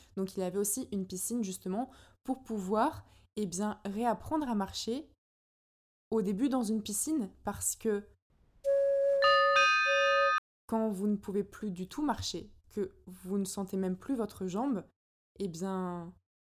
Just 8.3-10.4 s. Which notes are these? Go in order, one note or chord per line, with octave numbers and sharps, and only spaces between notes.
C#5
D#6 A6
D#6 G6 D#7
C#5